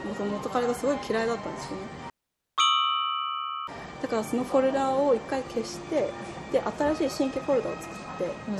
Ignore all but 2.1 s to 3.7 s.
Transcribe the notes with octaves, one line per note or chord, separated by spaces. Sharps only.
C#6 D#6 E6 D7 F#7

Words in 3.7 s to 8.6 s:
だからそのフォルダを一回消してで新しい新規フォルダを作って、うん。